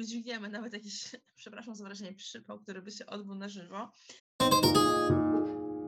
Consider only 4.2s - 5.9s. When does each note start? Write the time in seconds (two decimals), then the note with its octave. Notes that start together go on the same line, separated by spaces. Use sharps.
4.40 C4 D#4
4.51 C5
4.63 A#2 A#4
4.75 G#4
4.87 D#4
5.09 A#2
5.33 G#4